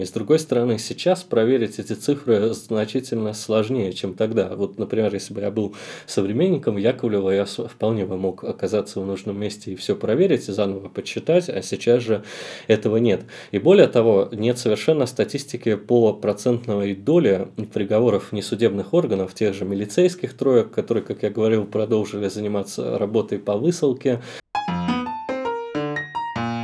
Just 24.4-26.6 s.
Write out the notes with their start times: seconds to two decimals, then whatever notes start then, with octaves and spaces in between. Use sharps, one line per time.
24.55 G#5
24.68 F2
24.88 B3
25.06 A5
25.29 C4
25.45 A#4
25.75 D3
25.96 A#6
26.15 A#5
26.36 A#2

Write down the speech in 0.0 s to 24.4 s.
С другой стороны, сейчас проверить эти цифры значительно сложнее, чем тогда. Вот, например, если бы я был современником Яковлева, я вполне бы мог оказаться в нужном месте и все проверить, и заново подсчитать, а сейчас же этого нет. И более того, нет совершенно статистики по процентной доле приговоров несудебных органов, тех же милицейских троек, которые, как я говорил, продолжили заниматься работой по высылке,